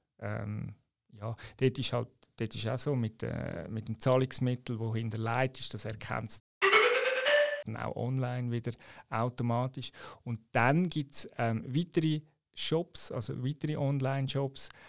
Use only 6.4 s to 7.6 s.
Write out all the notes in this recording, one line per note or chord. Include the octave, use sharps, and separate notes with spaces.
G4
A4
B4
C5
C5
C5
D5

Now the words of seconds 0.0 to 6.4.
Ähm, ja, dort ist halt dort ist auch so mit, äh, mit dem Zahlungsmittel, wo hinterlegt ist, das erkennt es